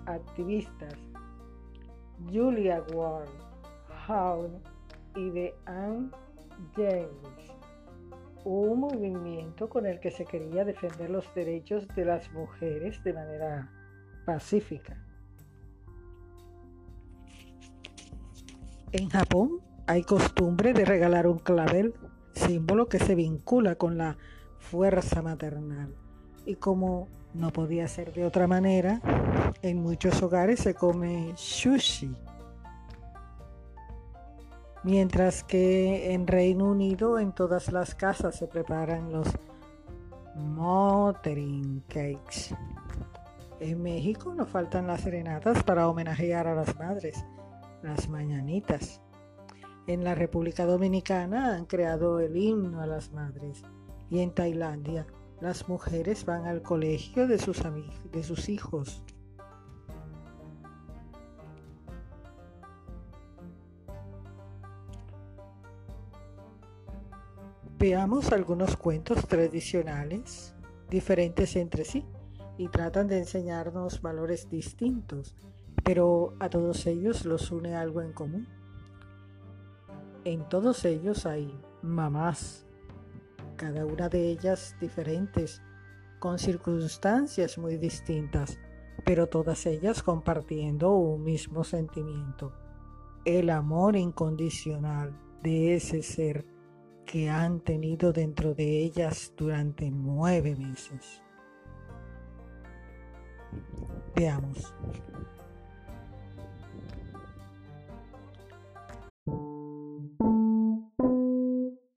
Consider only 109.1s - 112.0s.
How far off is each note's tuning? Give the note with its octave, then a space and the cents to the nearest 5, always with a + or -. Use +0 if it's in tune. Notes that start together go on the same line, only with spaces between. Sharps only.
D3 +10
A3 +10
B3 +40